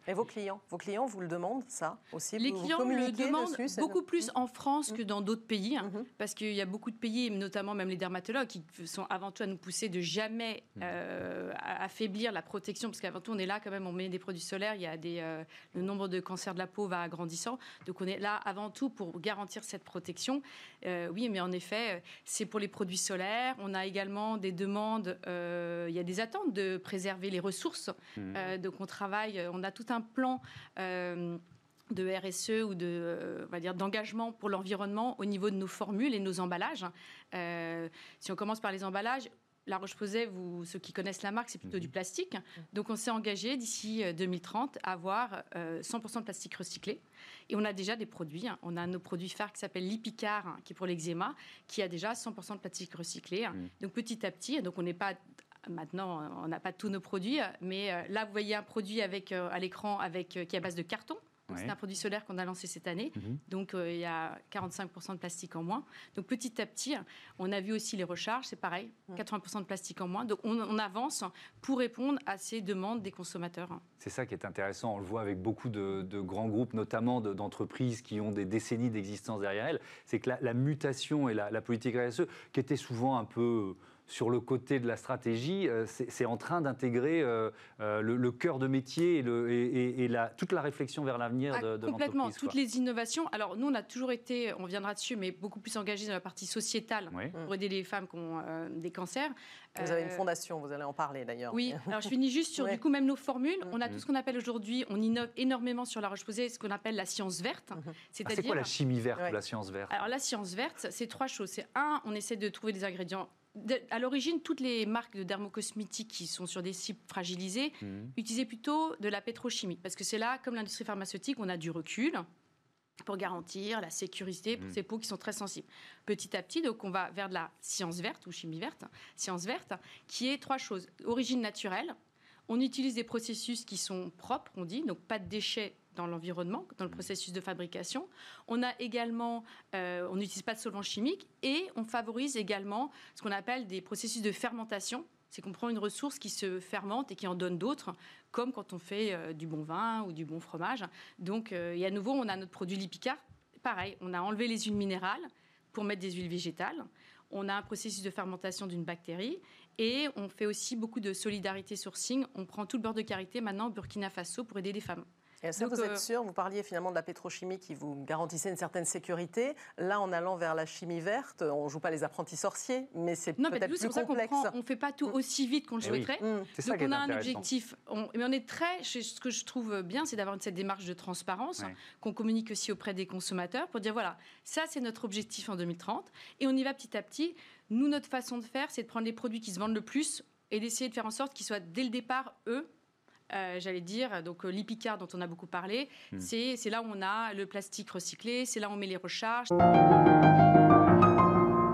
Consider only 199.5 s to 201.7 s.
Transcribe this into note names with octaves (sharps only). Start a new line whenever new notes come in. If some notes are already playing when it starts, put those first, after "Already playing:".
Already playing: F3
A#1 F5
D#3 G5
D#3 G#5
D#3 G5
G#1 G5
G#1 F5
D#3 F5
G#1 D6
A#1
A#1 D#6
A#1 C6
A#1